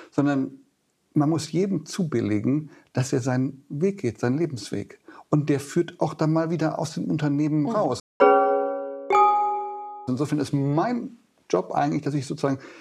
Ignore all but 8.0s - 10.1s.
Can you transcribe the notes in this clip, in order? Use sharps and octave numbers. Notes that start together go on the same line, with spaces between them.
C#4 G#4 B4 C#5 B5
G4 G#5 D#6